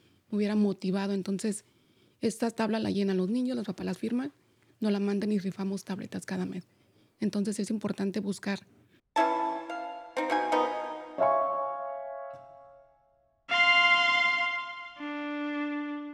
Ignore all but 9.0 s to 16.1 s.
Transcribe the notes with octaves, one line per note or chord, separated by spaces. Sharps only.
E3 C#4 E4 A5
F5
C4 D#4
B2 D#4 G#5
D#3 F3 B3 D#4
C#5 E5 F5 G#5 C#6
F5 C6
D4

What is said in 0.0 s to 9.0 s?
me hubiera motivado. Entonces, esta tabla la llenan los niños, los papás las firman, nos la mandan y rifamos tabletas cada mes. Entonces es importante buscar